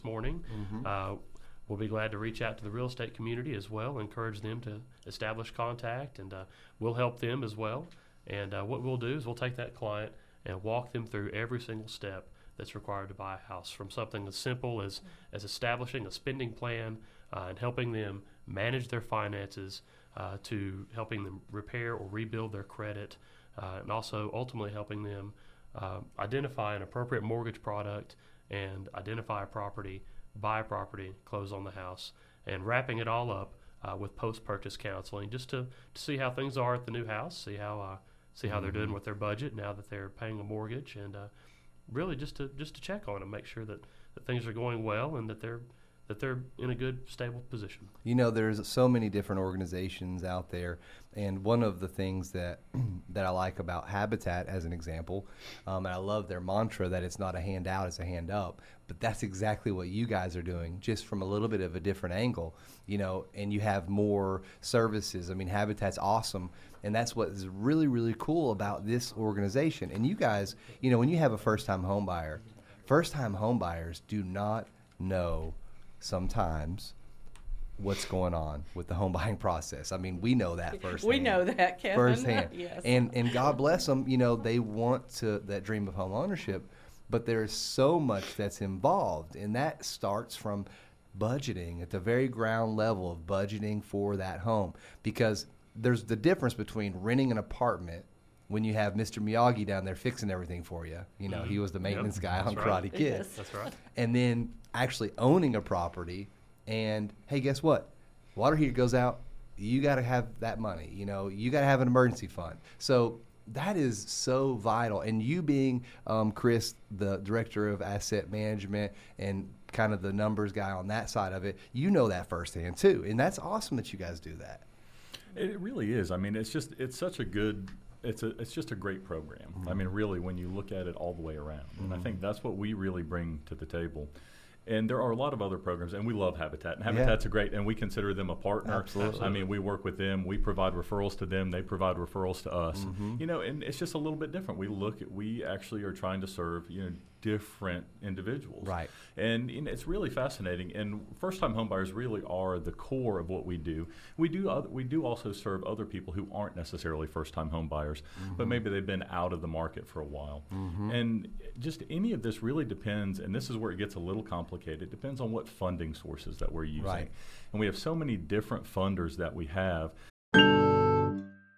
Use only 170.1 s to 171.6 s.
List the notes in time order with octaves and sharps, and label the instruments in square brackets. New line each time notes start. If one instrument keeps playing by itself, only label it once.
[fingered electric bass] G1 B2 D4 [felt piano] G2 [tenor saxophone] A4 [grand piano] G6 F7